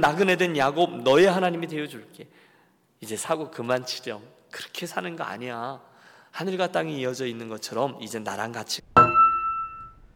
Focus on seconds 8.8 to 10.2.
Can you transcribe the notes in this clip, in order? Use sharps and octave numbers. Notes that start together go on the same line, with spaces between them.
E6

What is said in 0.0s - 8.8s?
나그네 된 야곱 너의 하나님이 되어 줄게. 이제 사고 그만 치렴. 그렇게 사는 거 아니야. 하늘과 땅이 이어져 있는 것처럼 이제 나랑 같이